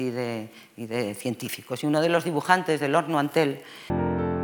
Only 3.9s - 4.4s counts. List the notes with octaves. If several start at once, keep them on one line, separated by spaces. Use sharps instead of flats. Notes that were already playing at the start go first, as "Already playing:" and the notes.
Already playing: F2 C3 F3 A3 D4
A#4
A4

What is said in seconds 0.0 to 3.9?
y de, científicos. Y uno de los dibujantes de Lord Noantel